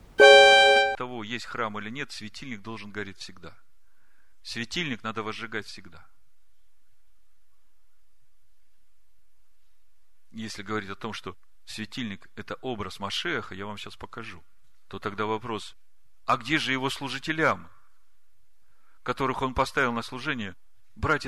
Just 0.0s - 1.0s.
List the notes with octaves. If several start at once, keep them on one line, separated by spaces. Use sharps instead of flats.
G#4 C#5 G5